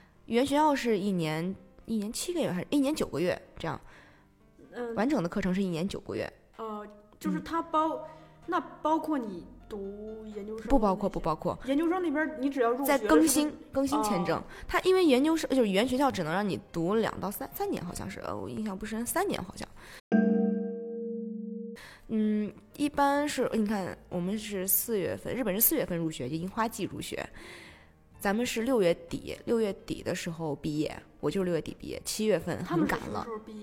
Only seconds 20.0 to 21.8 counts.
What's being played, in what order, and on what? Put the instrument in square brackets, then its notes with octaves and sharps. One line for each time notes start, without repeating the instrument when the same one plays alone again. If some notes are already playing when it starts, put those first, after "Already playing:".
[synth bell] G3 A3 A#4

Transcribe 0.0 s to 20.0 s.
语言学校是一年一年七个月还是一年九个月这样，嗯完整的课程是一年九个月，呃，就是它包，那包括你读研究生？不包括不。包括。研究生那边你只要入学在更新更新签证哦，它因为研究生就是语言学校只能让你读两到三三年，好像是，呃我印象不深，三年好像。